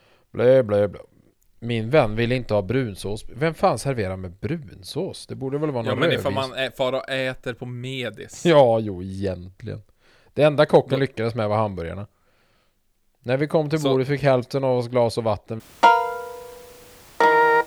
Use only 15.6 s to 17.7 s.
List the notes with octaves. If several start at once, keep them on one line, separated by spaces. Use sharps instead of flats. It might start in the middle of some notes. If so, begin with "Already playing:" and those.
A#4 B4 F5
D#3 E3 A#4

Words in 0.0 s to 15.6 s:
Blö, blö, blö. Min vän ville inte ha brunsås. Vem fan serverar med brunsås? Det borde väl vara någon Ja men ifall man far och äter på Medis. Ja, jo egentligen. Det enda kocken lyckades med var hamburgarna. När vi kom till Så- bordet fick hälften av oss glas och vatten.